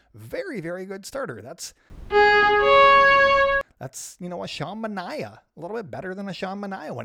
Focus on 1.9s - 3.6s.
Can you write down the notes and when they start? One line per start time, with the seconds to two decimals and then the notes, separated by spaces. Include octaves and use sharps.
2.12 G#4
2.61 C#5